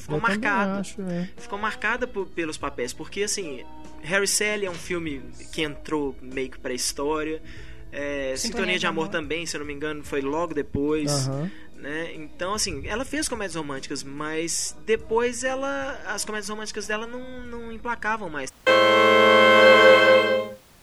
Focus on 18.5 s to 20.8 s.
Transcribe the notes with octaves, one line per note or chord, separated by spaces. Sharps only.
A2 G#3 A3 C5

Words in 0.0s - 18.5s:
Ficou Eu marcada. acho, é. Ficou marcada por- pelos papéis, porque assim, Harry Sally é um filme que entrou meio que pra história. É, Sintonia, de Amor, também, se eu não me engano, foi logo depois. Aham. né? Então, assim, ela fez comédias românticas, mas depois ela. As comédias românticas dela não, não emplacavam mais.